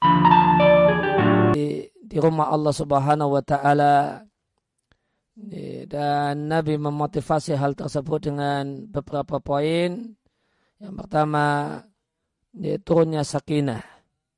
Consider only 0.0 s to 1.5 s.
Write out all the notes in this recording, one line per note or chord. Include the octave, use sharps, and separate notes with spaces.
D#2 D3 F3 B5
A#5
A5
D5
G#4
G4
A2 F#3 A3 D4 F4 F#4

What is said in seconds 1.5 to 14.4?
di rumah Allah Subhanahu wa taala dan Nabi memotivasi hal tersebut dengan beberapa poin. Yang pertama, turunnya sakinah.